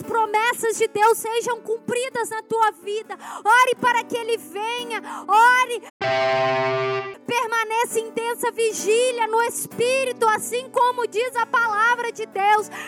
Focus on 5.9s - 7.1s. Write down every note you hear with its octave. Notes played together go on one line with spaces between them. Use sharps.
G4 E5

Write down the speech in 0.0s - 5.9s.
promessas de Deus sejam cumpridas na tua vida. Ore para que Ele venha. Ore,